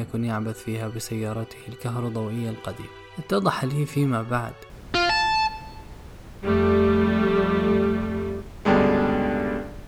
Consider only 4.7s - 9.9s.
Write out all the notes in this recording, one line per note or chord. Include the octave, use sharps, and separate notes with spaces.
F4
A5
F2 G3 A3
C#2 G2 B2 D3 G#3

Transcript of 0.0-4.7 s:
يكن يعبث فيها بسيارته الكهربائية القديمة. اتضح لي فيما بعد.